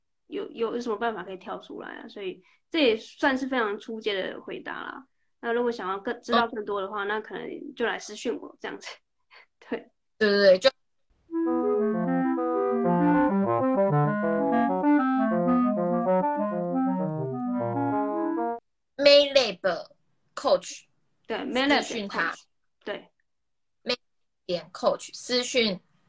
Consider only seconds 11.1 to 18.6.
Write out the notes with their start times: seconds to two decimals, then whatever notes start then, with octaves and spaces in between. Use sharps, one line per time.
11.30 E4
11.45 B3
11.61 G#4
11.76 A3
11.92 F3
12.07 C4
12.23 E4
12.37 B3
12.53 G4
12.68 A#3
12.84 F3
12.99 D4
13.14 C4
13.29 G3
13.44 A#2
13.60 C4
13.76 G3
13.90 D3
14.06 G#3
14.22 E3
14.36 C#4
14.52 A#3
14.67 F#3
14.83 D4
14.98 C4
15.14 A3
15.29 F3
15.44 B3
15.60 G#3
15.75 F3
15.90 A#3
16.06 F#3
16.22 D4
16.37 G#3
16.52 F3
16.67 C4
16.83 F#3
16.99 D#3
17.13 C3
17.28 B3
17.44 G3
17.59 A#2
17.75 C#4
17.90 G#3
18.06 E4
18.21 D4
18.36 A#3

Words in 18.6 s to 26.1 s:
MayLab Coach，对，MayLab 私讯他，对，May 点 Coach 私讯